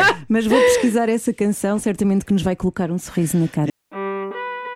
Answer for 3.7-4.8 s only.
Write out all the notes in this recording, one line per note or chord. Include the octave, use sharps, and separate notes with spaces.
G3
B4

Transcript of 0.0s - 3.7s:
Mas vou pesquisar essa canção, certamente que nos vai colocar um sorriso na cara.